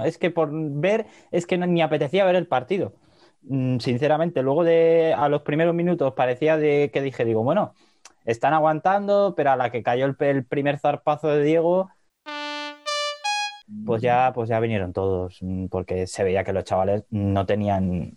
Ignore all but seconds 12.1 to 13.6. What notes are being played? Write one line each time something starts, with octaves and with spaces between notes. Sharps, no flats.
D4
D5
G#5